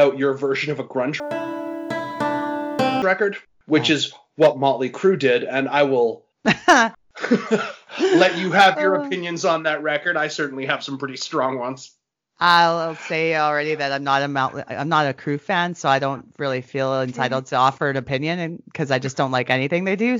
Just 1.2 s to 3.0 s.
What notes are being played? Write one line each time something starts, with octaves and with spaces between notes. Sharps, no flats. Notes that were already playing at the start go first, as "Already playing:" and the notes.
Already playing: D4
E4
E4
D4
C4